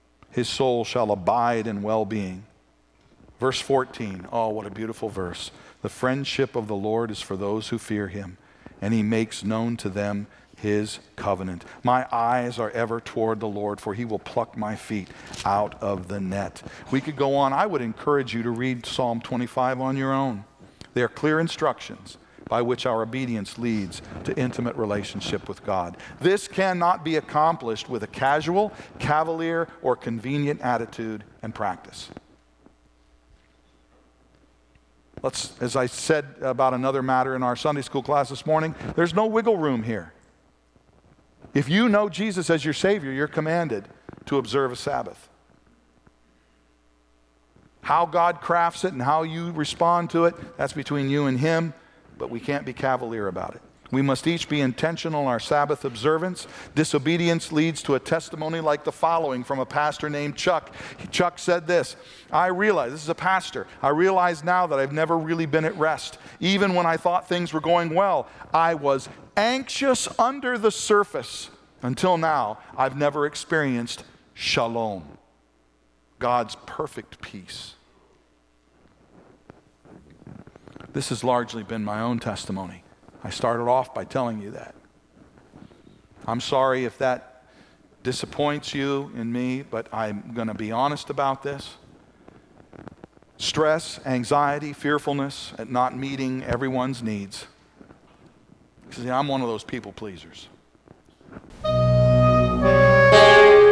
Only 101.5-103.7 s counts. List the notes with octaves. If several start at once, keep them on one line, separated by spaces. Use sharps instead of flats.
B1 B2 D#5
G3 C#5
G#3 G4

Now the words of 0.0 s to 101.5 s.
his soul shall abide in well being. Verse 14, oh, what a beautiful verse. The friendship of the Lord is for those who fear him, and he makes known to them his covenant. My eyes are ever toward the Lord, for he will pluck my feet out of the net. We could go on. I would encourage you to read Psalm 25 on your own. They are clear instructions by which our obedience leads to intimate relationship with God. This cannot be accomplished with a casual, cavalier, or convenient attitude and practice. Let's, as I said about another matter in our Sunday school class this morning, there's no wiggle room here. If you know Jesus as your Savior, you're commanded to observe a Sabbath. How God crafts it and how you respond to it, that's between you and Him but we can't be cavalier about it. We must each be intentional in our Sabbath observance. Disobedience leads to a testimony like the following from a pastor named Chuck. Chuck said this I realize, this is a pastor, I realize now that I've never really been at rest. Even when I thought things were going well, I was anxious under the surface. Until now, I've never experienced shalom, God's perfect peace. This has largely been my own testimony. I started off by telling you that. I'm sorry if that disappoints you in me, but I'm going to be honest about this. Stress, anxiety, fearfulness at not meeting everyone's needs. See, I'm one of those people pleasers.